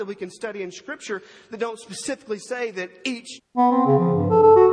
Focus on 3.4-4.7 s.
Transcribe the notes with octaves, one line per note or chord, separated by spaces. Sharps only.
B3
C4
C#3
F3
G2
A4
A4
F#4